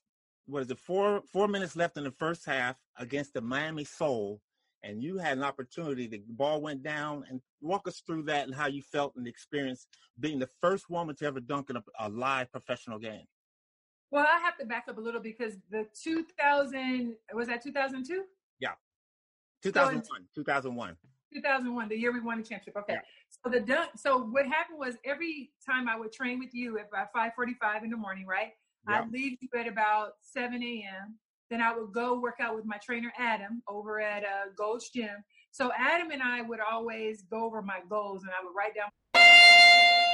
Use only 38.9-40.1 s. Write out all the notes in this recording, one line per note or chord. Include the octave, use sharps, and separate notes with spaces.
F5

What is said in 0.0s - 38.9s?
What is it? Four four minutes left in the first half against the Miami Sol, and you had an opportunity. The ball went down, and walk us through that and how you felt and the experience being the first woman to ever dunk in a, a live professional game. Well, I have to back up a little because the 2000 was that 2002. Yeah, 2001. So 2001. 2001, the year we won the championship. Okay. Yeah. So the dunk. So what happened was every time I would train with you at about 5:45 in the morning, right? Yeah. I'd leave you at about 7 a.m. Then I would go work out with my trainer Adam over at uh, Gold's Gym. So Adam and I would always go over my goals, and I would write down